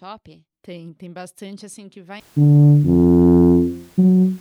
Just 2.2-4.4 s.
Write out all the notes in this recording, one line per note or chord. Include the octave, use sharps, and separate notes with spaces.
D3
F2
F#3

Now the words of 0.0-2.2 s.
shop? Tem, tem bastante, assim, que vai